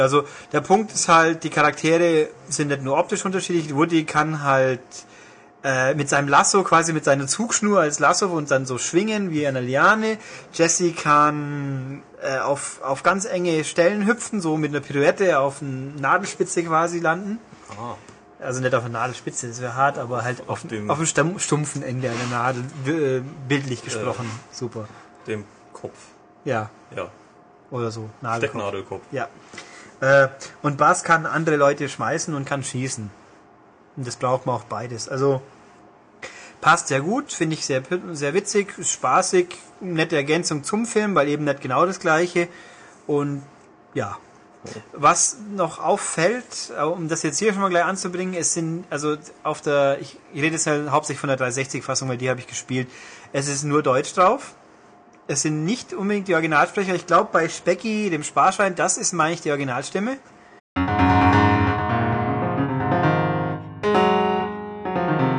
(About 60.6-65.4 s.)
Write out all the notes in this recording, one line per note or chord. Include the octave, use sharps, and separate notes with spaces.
F#2
G#2
F#2
G#2
F#2
G#2
G#2
G#2
G#2
A#2
G#2
G#2
C#3
F3
C#3
C3
G#2
F3
D#3
G#3
F#3
G#3
F#3
F3
D#3
C3